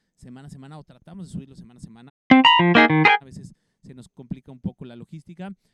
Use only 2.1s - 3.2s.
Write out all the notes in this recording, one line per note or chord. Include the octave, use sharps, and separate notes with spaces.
C4
A#5 B5
F3
A#3 D#4 G#4
D#3
G#4 A#4 B4 G5 G#5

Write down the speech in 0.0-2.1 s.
semana a semana o tratamos de subirlos semana a semana.